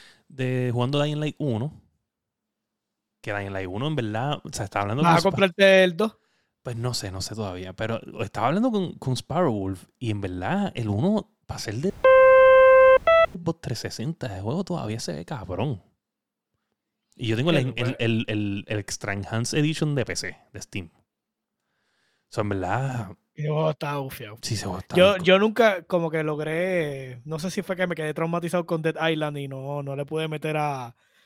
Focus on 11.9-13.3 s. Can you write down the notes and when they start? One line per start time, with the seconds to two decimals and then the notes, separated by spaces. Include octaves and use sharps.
12.04 C5
13.07 E5